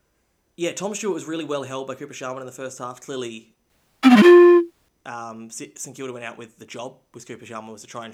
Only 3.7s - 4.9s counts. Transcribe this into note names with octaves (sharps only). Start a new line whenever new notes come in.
C4
B3
G#3
F4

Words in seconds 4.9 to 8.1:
um, St Kilda went out with the job with Cooper Sharman was to try and